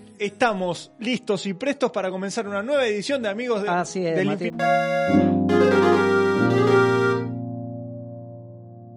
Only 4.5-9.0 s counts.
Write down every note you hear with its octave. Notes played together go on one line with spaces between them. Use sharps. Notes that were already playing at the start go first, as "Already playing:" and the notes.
Already playing: E3 A#3
C#5 F5
G2 F3 C4
F4 G#4
G#4 C5
G4 A#4
F4 G#4
G4 A#4
A#2 F3 C4
G4
G#4
G4 A#4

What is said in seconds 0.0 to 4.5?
estamos listos y prestos para comenzar una nueva edición de Amigos de- es, del Matías.